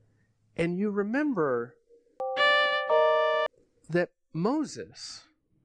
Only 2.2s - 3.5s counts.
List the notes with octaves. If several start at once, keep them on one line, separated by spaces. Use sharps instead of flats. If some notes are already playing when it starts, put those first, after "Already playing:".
Already playing: C5 G5 D6
D5
A#4 D5 D#5 A#5 D6